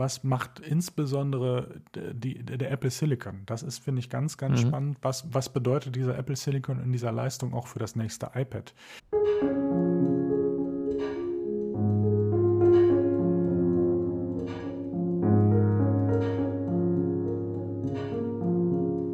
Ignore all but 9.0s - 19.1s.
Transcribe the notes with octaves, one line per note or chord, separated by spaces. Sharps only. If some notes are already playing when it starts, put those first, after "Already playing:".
G#4
C#4
F3
C#3
G#4
C#4
G#4
F4
G#3
G#2
G#4
F4
F4
C#4
F3
F2
F4
C#4
A#4
C#4
F3
G#2
A#4
C#4
A#4
C#4
F3
C#3
A#4
C#4
C#3
A#3
F3
C#3